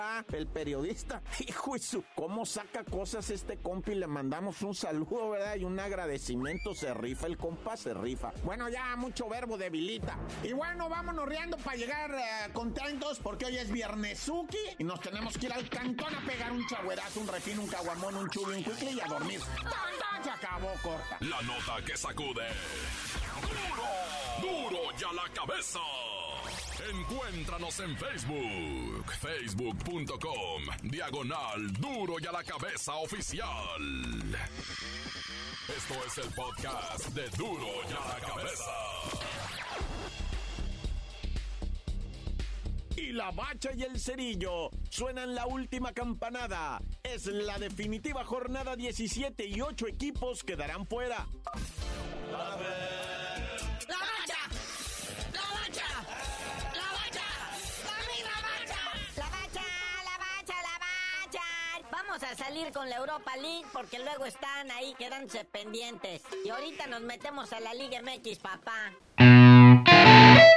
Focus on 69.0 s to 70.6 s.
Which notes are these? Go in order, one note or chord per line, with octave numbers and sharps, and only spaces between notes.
B2
D#3 F4
B2 A4
C#5 E5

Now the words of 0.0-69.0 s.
ah, el periodista. Hijo, su, cómo saca cosas este compi. Le mandamos un saludo, ¿verdad? Y un agradecimiento. Se rifa el compa, se rifa. Bueno, ya mucho verbo debilita. Y bueno, vámonos riendo para llegar eh, contentos porque hoy es Viernesuki y nos tenemos que ir al cantón a pegar un chagüerazo, un refino, un caguamón, un chulo, un cuicle y a dormir. ¡Tan, Se acabó corta. La nota que sacude. ¡Duro! ¡Duro ya la cabeza! Encuéntranos en Facebook, facebook.com, diagonal Duro y a la cabeza oficial. Esto es el podcast de Duro y a la cabeza. Y la bacha y el cerillo suenan la última campanada. Es la definitiva jornada 17 y 8 equipos quedarán fuera. Salir con la Europa League porque luego están ahí quedándose pendientes. Y ahorita nos metemos a la Liga MX, papá.